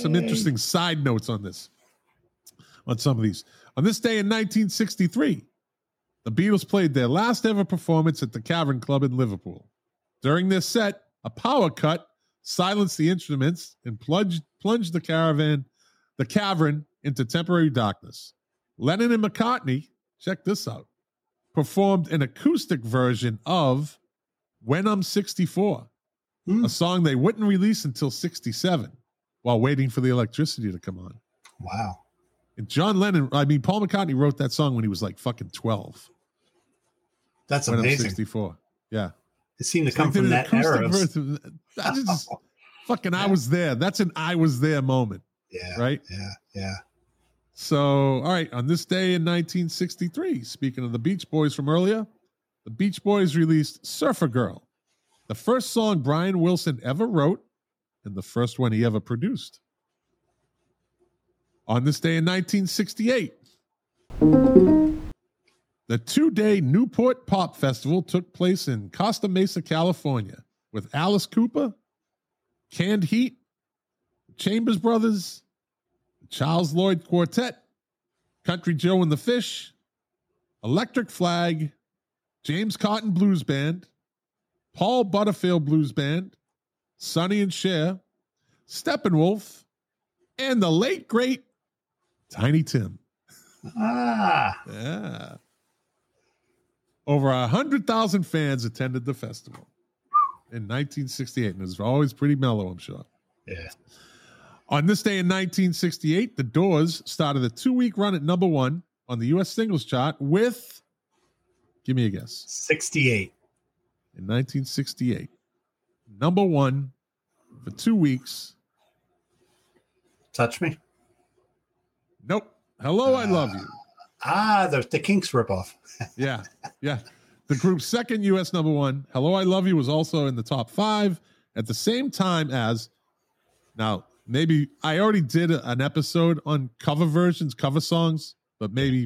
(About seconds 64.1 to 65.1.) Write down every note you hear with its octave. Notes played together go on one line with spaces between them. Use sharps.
D#3
C4
C4
F#3
D#4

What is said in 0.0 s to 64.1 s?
some interesting side notes on this, on some of these. On this day in 1963, the Beatles played their last ever performance at the Cavern Club in Liverpool. During their set, a power cut silenced the instruments and plunged, plunged the caravan, the cavern, into temporary darkness. Lennon and McCartney, check this out, performed an acoustic version of When I'm 64 Hmm. a song they wouldn't release until 67 while waiting for the electricity to come on. Wow. And John Lennon, I mean, Paul McCartney wrote that song when he was like fucking 12. That's when I'm amazing. 64. Yeah. It seemed to come from that era. just fucking, I was there. That's an I was there moment, Yeah. right? Yeah. Yeah. So, all right, on this day in 1963, speaking of the Beach Boys from earlier, the Beach Boys released Surfer Girl, the first song Brian Wilson ever wrote and the first one he ever produced. On this day in 1968,